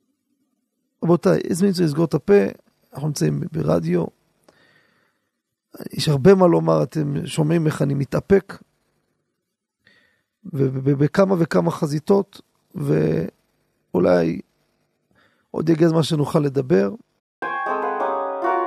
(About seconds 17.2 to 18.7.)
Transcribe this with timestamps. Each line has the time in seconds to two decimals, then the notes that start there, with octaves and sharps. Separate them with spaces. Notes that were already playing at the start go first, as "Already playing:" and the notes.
17.42 C5 G5 G#5 C#6
17.66 G#3 C4 A4
17.82 B4 F5 F#5
18.00 C#4 D#4 G4 F#5
18.42 F4 F#4 A#4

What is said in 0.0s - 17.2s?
רבותיי, זמנים שצריך לסגור את הפה, אנחנו נמצאים ברדיו, יש הרבה מה לומר, אתם שומעים איך אני מתאפק, ובכמה וכמה חזיתות, ואולי עוד יגיע זמן שנוכל לדבר,